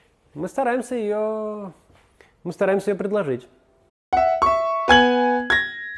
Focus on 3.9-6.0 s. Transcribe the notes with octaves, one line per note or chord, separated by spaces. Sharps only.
E5 F#5
E5 C#6
B3 G#5 G#6 F#7
G#6 A#6